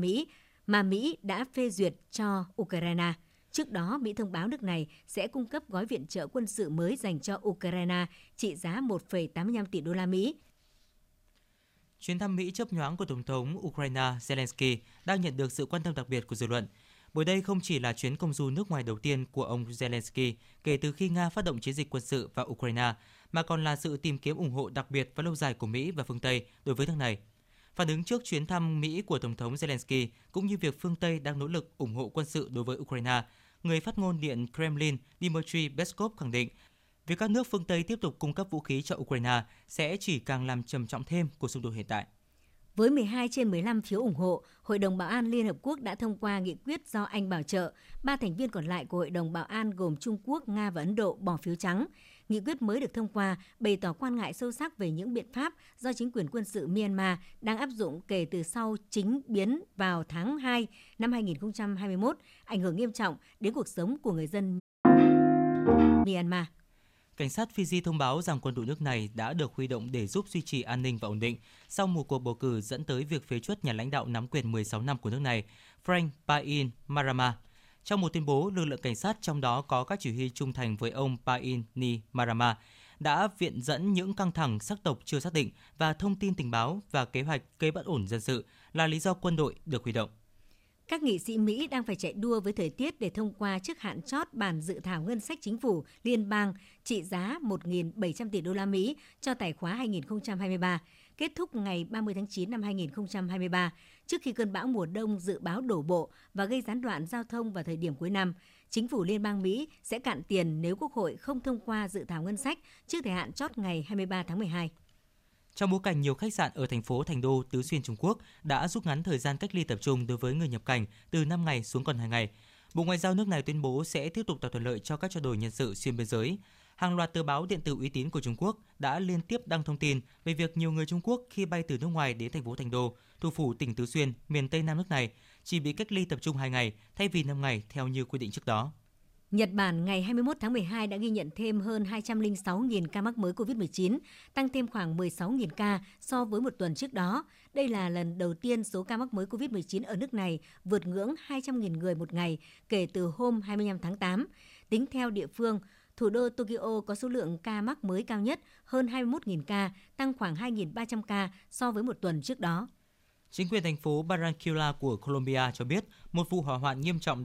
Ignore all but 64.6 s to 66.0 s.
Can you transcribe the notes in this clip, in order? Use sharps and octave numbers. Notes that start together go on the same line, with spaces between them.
D#3 C4 F4
D#2 D#3 A#3